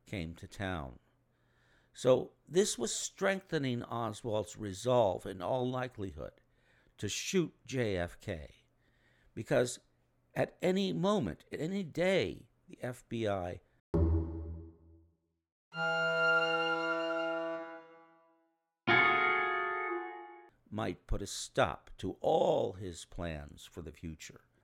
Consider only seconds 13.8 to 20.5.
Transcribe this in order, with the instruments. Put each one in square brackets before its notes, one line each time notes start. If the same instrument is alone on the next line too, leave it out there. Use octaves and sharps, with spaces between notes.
[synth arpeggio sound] E2
[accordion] E3 [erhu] F6
[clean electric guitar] F4 F#4 G#4 A4